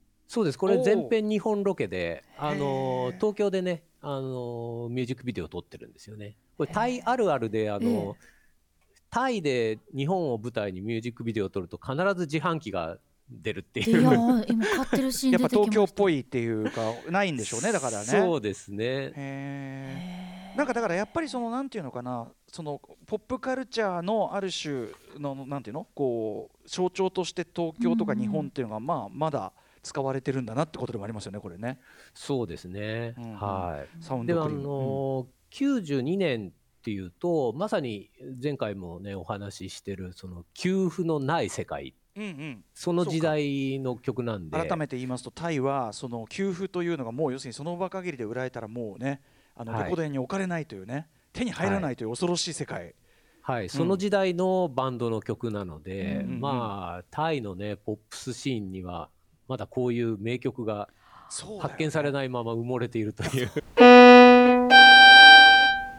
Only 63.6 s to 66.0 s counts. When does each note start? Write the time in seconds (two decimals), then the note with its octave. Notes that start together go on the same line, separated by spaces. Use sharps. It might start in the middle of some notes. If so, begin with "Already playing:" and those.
63.78 B3
64.72 G5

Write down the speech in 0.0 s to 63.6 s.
そうです。これ全編日本ロケで、あへのー東京でね、あのミュージックビデオを撮ってるんですよね。これタイあるあるで、あのタイで日本を舞台にミュージックビデオを撮ると必ず自販機が出るってでいやいう。ー今買ってるシーンやっぱ出てきました。東京っぽいっていうかないんでしょうねだからね。そうですね。へえなんかだからやっぱりそのなんていうのかなそのポップカルチャーのある種のなんていうの？こう象徴として東京とか日本っていうのがまあまだ使われてるんだなってことでもありますよねこれね。そうですね。うんうん。はい。サウンであドクリーム。の92年っていうとまさに 前回もねお話ししてるその給付のない世界。うんうん。その時代の曲なんで。改めて言いますとタイはその給付というのがもう要するにその場限りで売られたらもうねあのはい。レコード屋に置かれないというね手に入らないという恐ろしい世界。はい、その時代のバンドの曲なので、うんまあタイのねポップスシーンにはまだこういう名曲が発見されないまま埋もれているという。